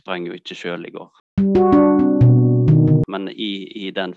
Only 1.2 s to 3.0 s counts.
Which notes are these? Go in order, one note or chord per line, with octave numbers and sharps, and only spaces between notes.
G3
F#4
D4
C4
B2
D#3
D3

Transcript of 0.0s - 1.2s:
sprang jo ikke sjøl i går.